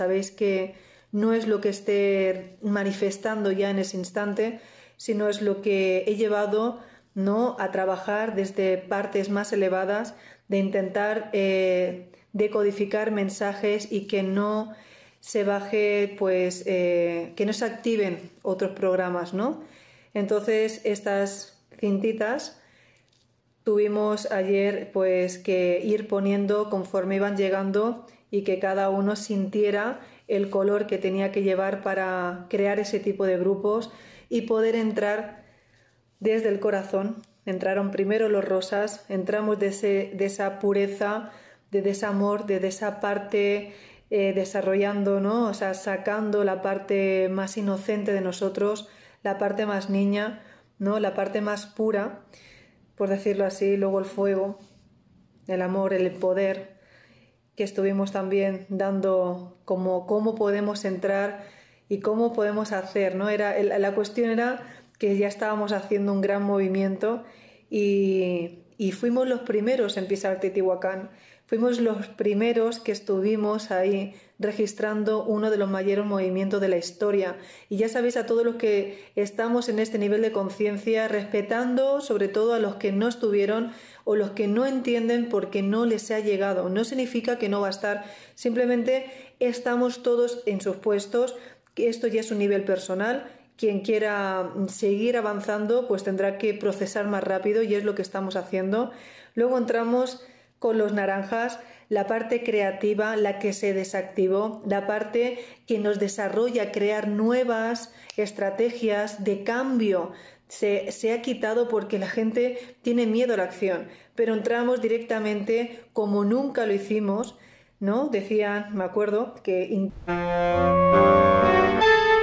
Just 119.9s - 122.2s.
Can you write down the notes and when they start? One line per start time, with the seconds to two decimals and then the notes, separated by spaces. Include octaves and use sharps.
120.08 F3
120.51 F2 C#5
120.93 G2
121.40 A#3 F#4
121.81 G#4 A4 A5